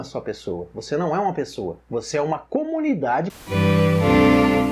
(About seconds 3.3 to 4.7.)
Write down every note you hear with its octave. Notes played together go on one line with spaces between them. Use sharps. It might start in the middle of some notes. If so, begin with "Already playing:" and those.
G2 E3 G3 B4
D2 C3 G3 D4 F4 A4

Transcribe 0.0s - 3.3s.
só pessoa. Você não é uma pessoa. Você é uma comunidade